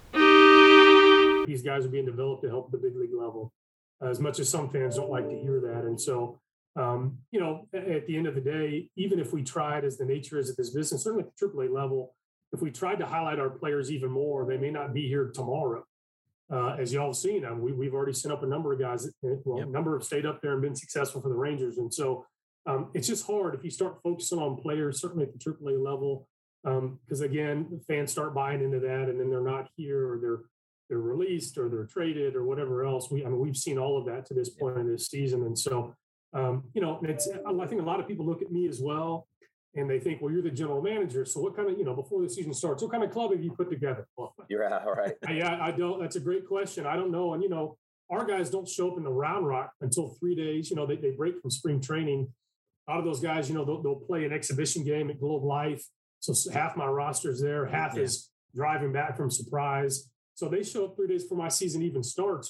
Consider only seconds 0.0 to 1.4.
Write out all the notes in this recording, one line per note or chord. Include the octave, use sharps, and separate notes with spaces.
D#4 G4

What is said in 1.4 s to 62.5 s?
These guys are being developed to help the big league level. As much as some fans don't like to hear that, and so um, you know, at the end of the day, even if we tried, as the nature is of this business, certainly at the AAA level, if we tried to highlight our players even more, they may not be here tomorrow. Uh, as y'all have seen, um, we, we've already sent up a number of guys. Well, yep. a number have stayed up there and been successful for the Rangers, and so um, it's just hard if you start focusing on players, certainly at the AAA level, because um, again, fans start buying into that, and then they're not here, or they're they're released, or they're traded, or whatever else. We I mean, we've seen all of that to this point in this season, and so um, you know, it's I think a lot of people look at me as well, and they think, well, you're the general manager, so what kind of you know before the season starts, what kind of club have you put together? Well, you're all right. Yeah, I, I don't. That's a great question. I don't know, and you know, our guys don't show up in the Round Rock until three days. You know, they, they break from spring training. A lot of those guys, you know, they'll, they'll play an exhibition game at Globe Life so half my roster is there, half yeah. is driving back from surprise. So they show up three days before my season even starts.